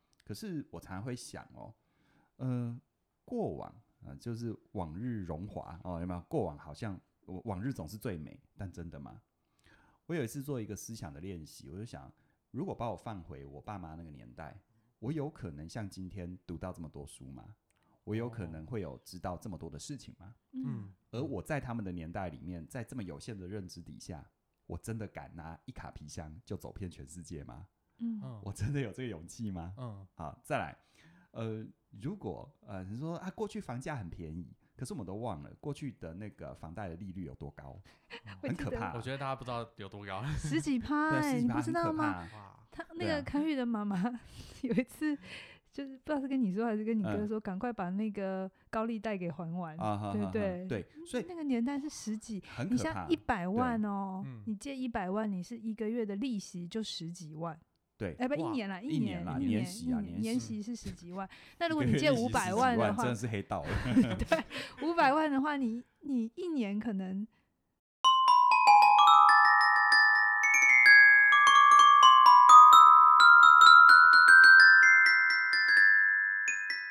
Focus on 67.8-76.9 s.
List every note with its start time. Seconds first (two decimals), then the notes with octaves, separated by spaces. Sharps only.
68.04 C6
68.28 B5
68.51 A5
68.67 G#5
68.82 A5
68.99 D6
69.07 E6
69.14 D#6
69.29 A6
69.45 A#6
69.61 A#6
69.76 A6
69.92 A6
70.15 A#6
70.43 C#7
70.54 D7
70.62 C#7
70.69 C7
70.86 G#6
71.32 D6
71.47 C#6
71.55 D6
71.71 D6
71.79 C#6
72.03 C6
72.26 B5
72.49 D#6
72.73 E6
73.20 F6
73.43 E6
73.61 E6
73.66 F6
73.89 F#6
74.13 F#6
74.28 G6
74.44 G6
74.60 A6
74.83 C7
75.06 B6
75.30 B6
75.53 A6
75.68 G#6
75.77 A6
76.48 D#7
76.70 B6